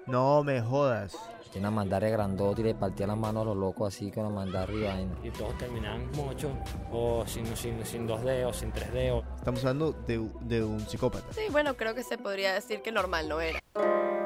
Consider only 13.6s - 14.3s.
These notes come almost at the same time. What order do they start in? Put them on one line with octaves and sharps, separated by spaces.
G#3 G3 F3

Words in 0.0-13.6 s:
No me jodas. Tiene una mandarria grandota y le partía las manos a los locos así con la mandarria y vaina. Y todos terminaban mochos, o sin, sin, sin dos dedos, sin tres dedos. Estamos hablando de, de un psicópata. Sí, bueno, creo que se podría decir que normal no era.